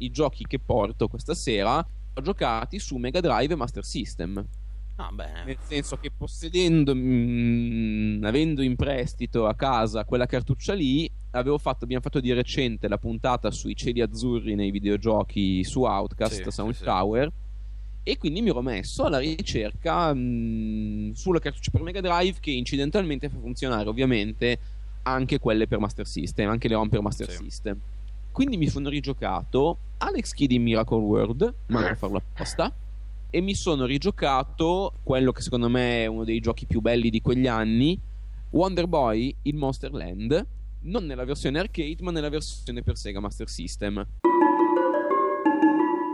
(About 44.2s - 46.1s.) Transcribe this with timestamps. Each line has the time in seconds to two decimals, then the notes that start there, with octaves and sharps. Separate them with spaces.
44.24 F4
44.41 D#4
44.59 F4
44.76 C5
44.94 D5
45.11 G4
45.45 D#4
45.62 D#4
45.79 F4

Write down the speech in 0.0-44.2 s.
i giochi che porto questa sera ho giocati su Mega Drive e Master System. Ah. Nel senso che possedendo, mh, mm, avendo in prestito a casa quella cartuccia lì, fatto, abbiamo fatto di recente la puntata sui cieli azzurri nei videogiochi su Outcast, sì, Sound sì, Tower. Sì. E quindi mi ero messo alla ricerca mh, mm, sulla cartuccia per Mega Drive che incidentalmente fa funzionare ovviamente anche quelle per Master System, anche le ROM per Master System. Quindi mi sono rigiocato Alex Kidd in Miracle World, manco a farlo apposta e mi sono rigiocato quello che secondo me è uno dei giochi più belli di quegli anni, Wonder Boy in Monster Land, non nella versione arcade ma nella versione per Sega Master System,